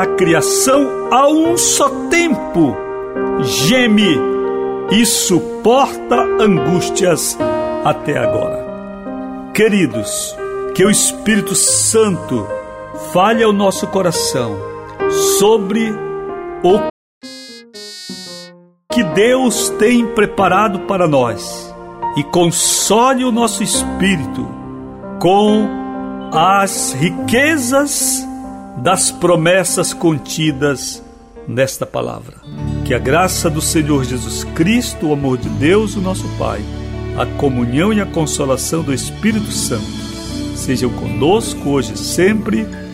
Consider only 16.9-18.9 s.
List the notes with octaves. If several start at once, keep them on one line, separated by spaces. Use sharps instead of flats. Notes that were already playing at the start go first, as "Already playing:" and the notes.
C4 G#4
A#3
G#3 F#4
F#3
F3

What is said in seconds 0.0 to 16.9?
a criação a um só tempo geme e suporta angústias até agora. Queridos, que o Espírito Santo fale ao nosso coração sobre o